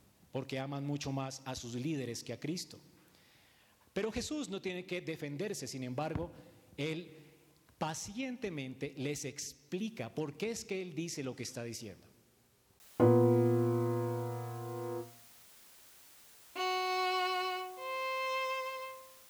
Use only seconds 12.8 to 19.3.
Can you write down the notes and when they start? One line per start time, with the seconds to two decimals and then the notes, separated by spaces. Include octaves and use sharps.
13.00 A#2 B3
16.57 F#4
17.80 C5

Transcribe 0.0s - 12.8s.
porque aman mucho más a sus líderes que a Cristo. Pero Jesús no tiene que defenderse, sin embargo, Él pacientemente les explica por qué es que Él dice lo que está diciendo.